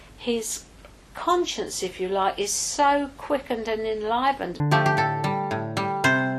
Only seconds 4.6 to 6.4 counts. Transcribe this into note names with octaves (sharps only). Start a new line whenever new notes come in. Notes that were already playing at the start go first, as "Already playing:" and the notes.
Already playing: D3
F3 A3 G4
G4
A2 A4
G3
A2
G3
C3 C5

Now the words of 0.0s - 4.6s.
His conscience, if you like, is so quickened and enlivened